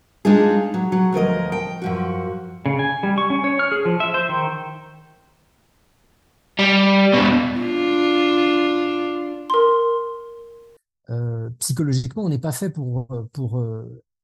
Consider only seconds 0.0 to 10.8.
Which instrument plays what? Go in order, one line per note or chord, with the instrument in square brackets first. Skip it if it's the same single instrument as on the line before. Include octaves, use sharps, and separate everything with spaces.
[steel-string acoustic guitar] G#3 D4 D#4 F4 G#4
F#3
F#3
D2 F3 A#4 D#5
G5
F#2 F3 F#4
[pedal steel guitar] C#3
G#5
G3
C#6
C#4
C#5
F6
G#4
F3
E5
C5
D#3
[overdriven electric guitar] G3
E2 B2
[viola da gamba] D4 F4
[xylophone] A#4 C6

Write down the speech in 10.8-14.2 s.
Euh, psychologiquement, on n'est pas fait pour pour euh,